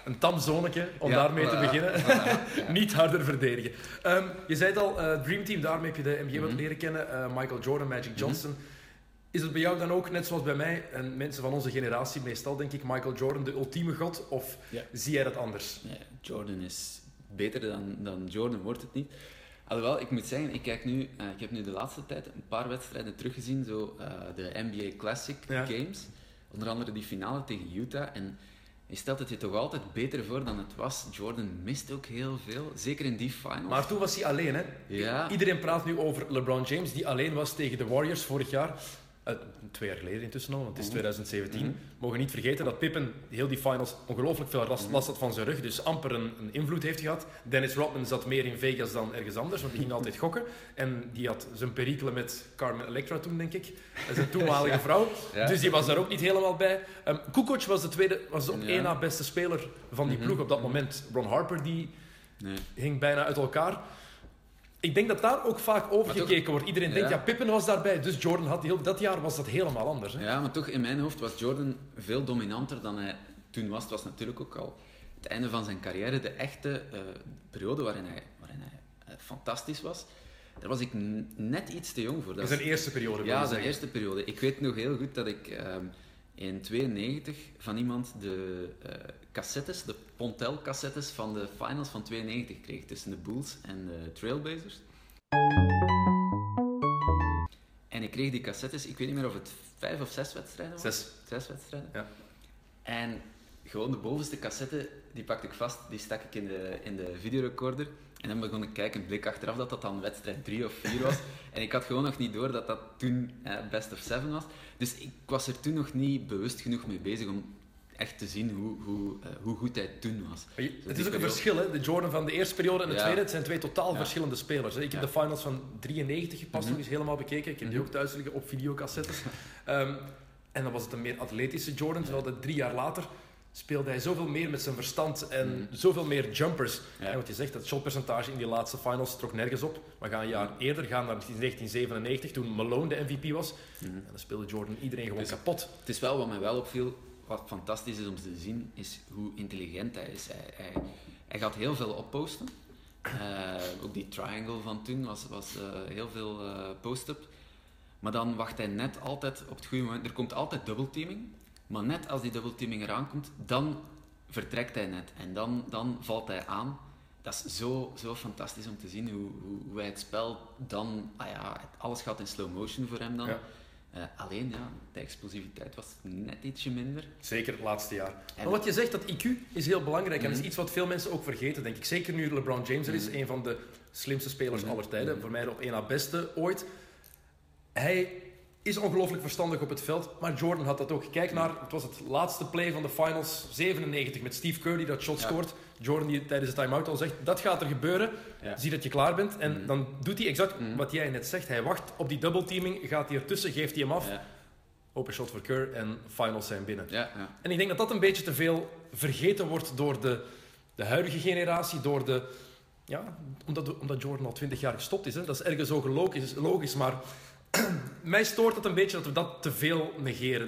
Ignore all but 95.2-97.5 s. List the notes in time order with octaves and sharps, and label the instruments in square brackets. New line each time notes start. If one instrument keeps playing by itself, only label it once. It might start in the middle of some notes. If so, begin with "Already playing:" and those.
[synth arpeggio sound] D3 [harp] G#5
[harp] G#5
[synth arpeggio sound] F#2
[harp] A5
[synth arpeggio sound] F#3
[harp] B5
[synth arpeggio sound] F#3
G#2
B3
[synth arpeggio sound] D3 [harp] C#6
[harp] B5
[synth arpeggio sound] E2
[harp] A5